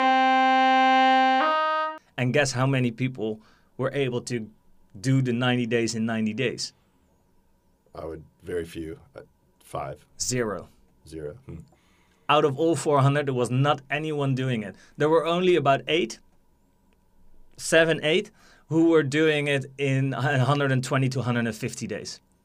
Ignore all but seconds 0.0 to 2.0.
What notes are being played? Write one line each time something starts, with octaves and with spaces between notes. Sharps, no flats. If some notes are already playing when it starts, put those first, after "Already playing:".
Already playing: C4
D#4